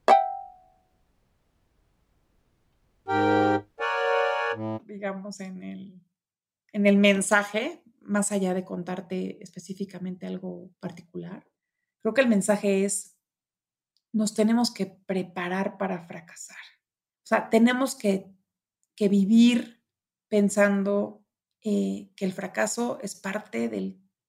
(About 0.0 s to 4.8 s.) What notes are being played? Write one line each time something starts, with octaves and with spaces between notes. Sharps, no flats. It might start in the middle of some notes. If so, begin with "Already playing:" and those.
E5 F#5 G5
G#2 G4 A#4 G5
A#4 C#5 D5 F#5 G#5
A2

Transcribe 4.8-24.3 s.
digamos, en el, en el mensaje, más allá de contarte específicamente algo particular, creo que el mensaje es, nos tenemos que preparar para fracasar. O sea, tenemos que, que vivir pensando eh, que el fracaso es parte del,